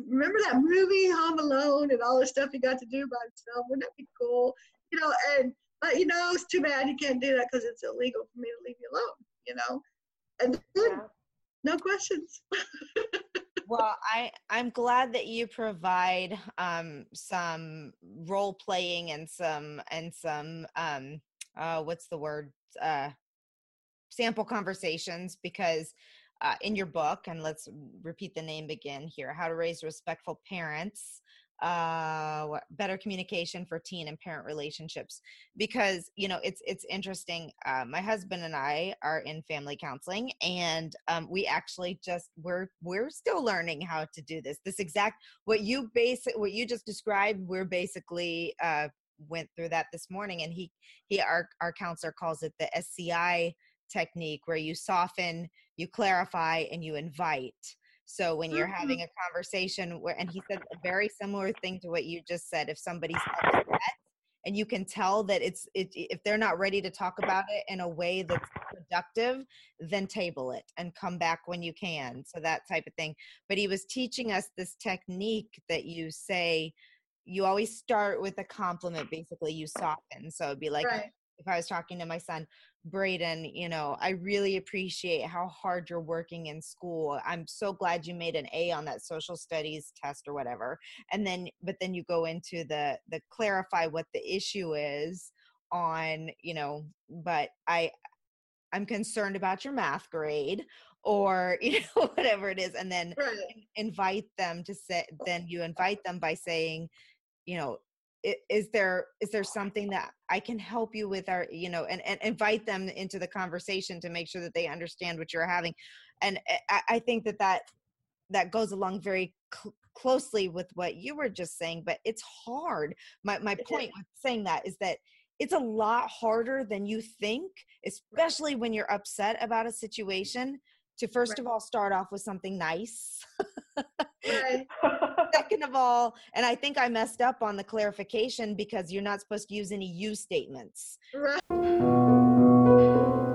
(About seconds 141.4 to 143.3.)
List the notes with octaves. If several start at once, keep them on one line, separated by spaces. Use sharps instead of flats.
F4
B2
B3
B2
B4
C4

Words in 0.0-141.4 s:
And remember that movie Home Alone and all the stuff you got to do by yourself. Wouldn't that be cool? You know, and but you know, it's too bad you can't do that because it's illegal for me to leave you alone. You know, and Yeah. no questions. well i i'm glad that you provide um some role playing and some and some um uh what's the word uh sample conversations because uh, in your book and let's repeat the name again here how to raise respectful parents uh better communication for teen and parent relationships because you know it's it's interesting uh, my husband and i are in family counseling and um, we actually just we're we're still learning how to do this. This exact what you basic what you just described we're basically uh went through that this morning and he he our our counselor calls it the sci technique where you soften you clarify and you invite so when you're Mhm. having a conversation where, and he said a very similar thing to what you just said, if somebody's upset and you can tell that it's, it, if they're not ready to talk about it in a way that's productive, then table it and come back when you can. So that type of thing. But he was teaching us this technique that you say, you always start with a compliment, basically you soften. So it'd be like, right. if I was talking to my son, Braden, you know, I really appreciate how hard you're working in school. I'm so glad you made an A on that social studies test or whatever. And then, but then you go into the the clarify what the issue is on, you know, but I I'm concerned about your math grade or you know whatever it is and then Right. invite them to say then you invite them by saying you know is there is there something that i can help you with our you know and, and invite them into the conversation to make sure that they understand what you're having. And i, I think that that that goes along very cl- closely with what you were just saying but it's hard. My, my point with saying that is that it's a lot harder than you think especially when you're upset about a situation to first Right. of all start off with something nice Right. second of all and i think i messed up on the clarification because you're not supposed to use any you statements Right.